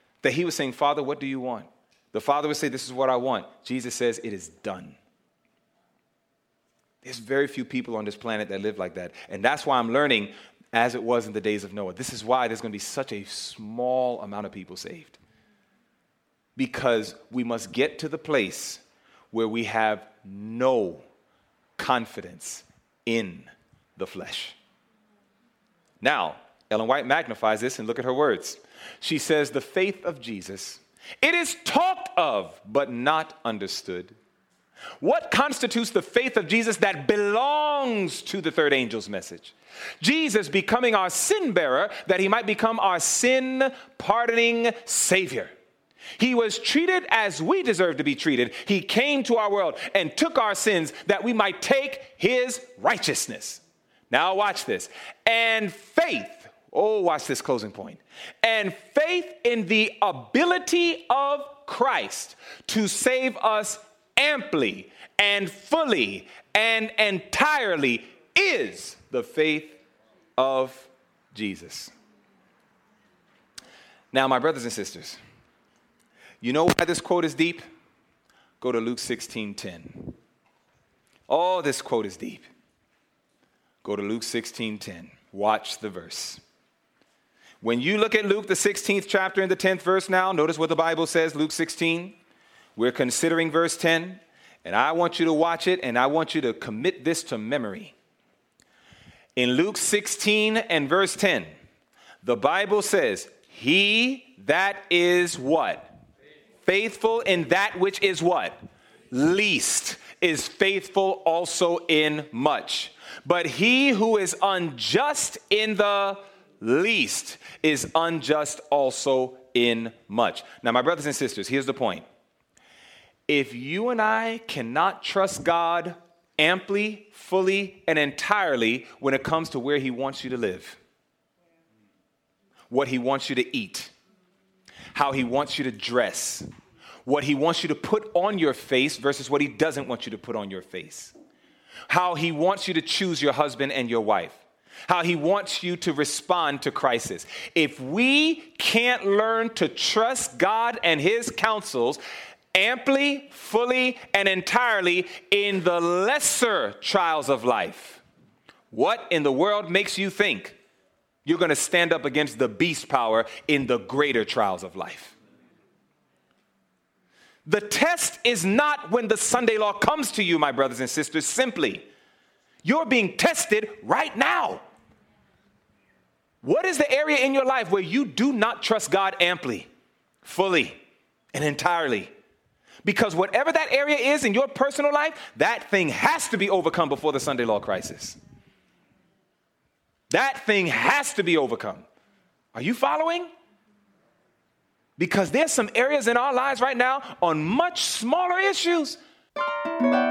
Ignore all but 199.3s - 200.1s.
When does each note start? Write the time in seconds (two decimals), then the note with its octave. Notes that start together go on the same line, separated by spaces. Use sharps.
199.36 D5 C6 F6
199.47 A#5
199.65 E4
199.80 B3 C#5
199.92 D5 E5 F#5 G5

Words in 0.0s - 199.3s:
that he was saying, Father, what do you want? The Father would say, This is what I want. Jesus says, It is done. There's very few people on this planet that live like that. And that's why I'm learning as it was in the days of Noah. This is why there's going to be such a small amount of people saved. Because we must get to the place where we have no confidence in the flesh. Now, Ellen White magnifies this and look at her words. She says, The faith of Jesus, it is talked of, but not understood. What constitutes the faith of Jesus that belongs to the third angel's message? Jesus becoming our sin bearer that he might become our sin pardoning Savior. He was treated as we deserve to be treated. He came to our world and took our sins that we might take his righteousness. Now, watch this. And faith, oh, watch this closing point. And faith in the ability of Christ to save us amply and fully and entirely is the faith of Jesus. Now, my brothers and sisters, you know why this quote is deep? Go to Luke 16 10. Oh, this quote is deep. Go to Luke 16 10. Watch the verse. When you look at Luke, the 16th chapter and the 10th verse now, notice what the Bible says, Luke 16. We're considering verse 10, and I want you to watch it and I want you to commit this to memory. In Luke 16 and verse 10, the Bible says, He that is what? Faithful in that which is what? Least is faithful also in much. But he who is unjust in the least is unjust also in much. Now, my brothers and sisters, here's the point. If you and I cannot trust God amply, fully, and entirely when it comes to where He wants you to live, what He wants you to eat, how He wants you to dress, what He wants you to put on your face versus what He doesn't want you to put on your face, how He wants you to choose your husband and your wife how he wants you to respond to crisis. If we can't learn to trust God and his counsels amply, fully, and entirely in the lesser trials of life, what in the world makes you think you're going to stand up against the beast power in the greater trials of life? The test is not when the Sunday law comes to you, my brothers and sisters, simply. You're being tested right now. What is the area in your life where you do not trust God amply, fully, and entirely? Because whatever that area is in your personal life, that thing has to be overcome before the Sunday law crisis. That thing has to be overcome. Are you following? Because there's some areas in our lives right now on much smaller issues.